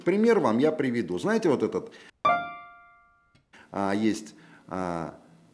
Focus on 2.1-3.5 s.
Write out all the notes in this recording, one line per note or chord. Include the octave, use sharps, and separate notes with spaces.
F5 D6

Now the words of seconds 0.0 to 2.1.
Пример вам я приведу. Знаете, вот этот